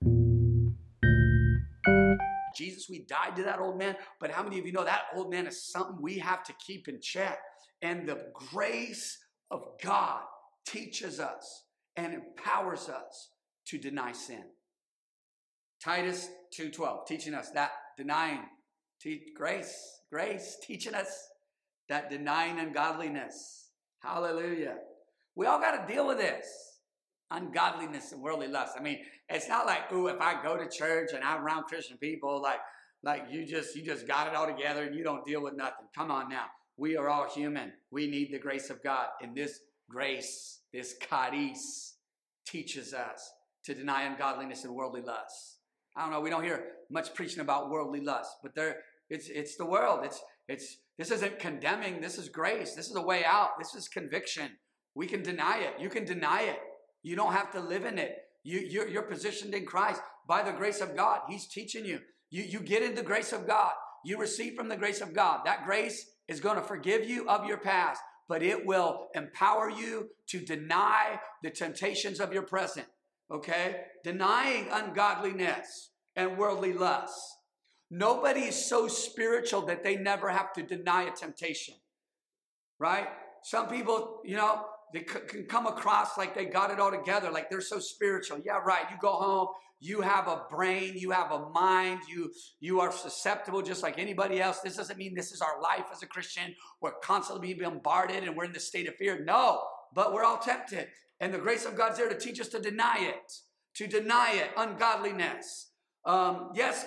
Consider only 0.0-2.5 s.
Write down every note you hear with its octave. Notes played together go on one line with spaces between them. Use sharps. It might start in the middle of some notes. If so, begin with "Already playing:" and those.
E2 A#2
G#1 D2 A#2 G6 A#6
G#1 G3 F5 F#6 C#7
G5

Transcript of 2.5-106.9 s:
Jesus, we died to that old man. But how many of you know that old man is something we have to keep in check? And the grace of God teaches us and empowers us to deny sin. Titus 2:12 teaching us that denying grace, grace teaching us that denying ungodliness. Hallelujah. We all got to deal with this ungodliness and worldly lust. I mean, it's not like, ooh, if I go to church and I'm around Christian people, like, like you just you just got it all together and you don't deal with nothing. Come on now. We are all human. We need the grace of God. And this grace, this charis, teaches us to deny ungodliness and worldly lust. I don't know, we don't hear much preaching about worldly lust, but there it's it's the world. It's it's this isn't condemning, this is grace. This is a way out. This is conviction. We can deny it. You can deny it. You don't have to live in it. You, you're, you're positioned in Christ by the grace of God. He's teaching you. You, you get in the grace of God. You receive from the grace of God. That grace is going to forgive you of your past, but it will empower you to deny the temptations of your present. Okay? Denying ungodliness and worldly lust. Nobody is so spiritual that they never have to deny a temptation. Right? Some people, you know, they can come across like they got it all together, like they're so spiritual. Yeah, right. You go home, you have a brain, you have a mind, you you are susceptible just like anybody else. This doesn't mean this is our life as a Christian. We're constantly being bombarded and we're in the state of fear. No, but we're all tempted. And the grace of God's there to teach us to deny it, to deny it, ungodliness. Um, yes,